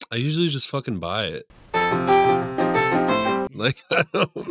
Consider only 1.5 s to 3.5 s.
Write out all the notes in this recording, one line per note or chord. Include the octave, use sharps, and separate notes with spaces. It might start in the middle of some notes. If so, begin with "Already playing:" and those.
F2 A4
C3 F3
F2 G4
C3
F3
C3
F3 C4 D#4 G4
C3 A4
F3 C4 D#4 G4
A2 C5
G3 C4 G4